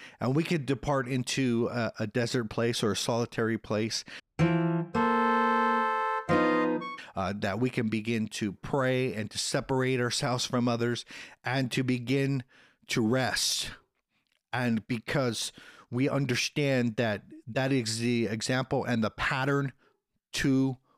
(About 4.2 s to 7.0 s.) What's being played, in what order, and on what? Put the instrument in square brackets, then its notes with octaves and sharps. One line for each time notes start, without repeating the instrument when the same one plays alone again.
[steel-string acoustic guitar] E3 F3
[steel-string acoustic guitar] A#3 [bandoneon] A4 C5
[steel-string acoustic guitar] F3 B3 D#4 [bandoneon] F4 D#5 F5
[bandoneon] C#6